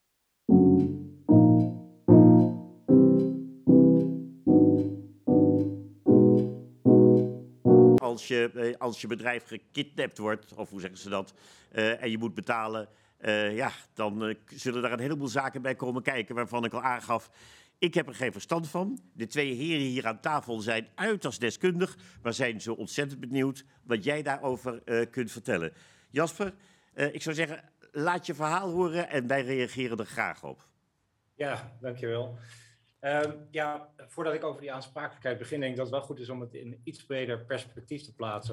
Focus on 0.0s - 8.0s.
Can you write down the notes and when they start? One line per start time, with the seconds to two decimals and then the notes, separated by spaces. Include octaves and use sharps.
0.49 G1 F#2 C#3 F#3 A3
1.29 A#2 F3 A#3 D#4
2.08 A#2 F3 A#3 D#4
2.88 C3 E3 G3 C4
3.67 C3 E3 G3 C4
4.46 G#2 D#3 F#3 B3 D4
5.27 G#2 D#3 F#3 B3 D4
6.06 B2 G#3 B3 D#4 F#4
6.85 B2 G#3 B3 D#4 F#4
7.65 B2 F#3 A#3 D4 F#4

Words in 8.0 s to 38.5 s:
Als je, als je bedrijf gekidnapt wordt, of hoe zeggen ze dat, en je moet betalen... ja, dan zullen daar een heleboel zaken bij komen kijken waarvan ik al aangaf ik heb er geen verstand van. De twee heren hier aan tafel zijn uiterst deskundig, maar zijn zo ontzettend benieuwd wat jij daarover uh, kunt vertellen. Jasper, uh, ik zou zeggen, laat je verhaal horen en wij reageren er graag op. Ja, dankjewel. Uh, ja, voordat ik over die aansprakelijkheid begin, denk ik dat het wel goed is om het in een iets breder perspectief te plaatsen.